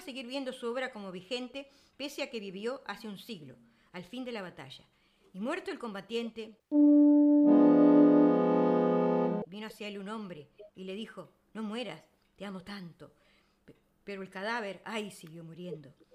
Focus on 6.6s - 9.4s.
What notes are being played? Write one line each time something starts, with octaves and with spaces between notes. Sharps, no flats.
D4
F3 G#3 B3